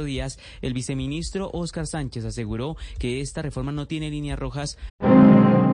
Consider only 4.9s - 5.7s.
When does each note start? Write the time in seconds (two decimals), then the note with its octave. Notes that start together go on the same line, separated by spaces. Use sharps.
5.04 B2 D3 D#3 F#3 G#3 C4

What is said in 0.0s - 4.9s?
días, el viceministro Oscar Sánchez aseguró que esta reforma no tiene líneas rojas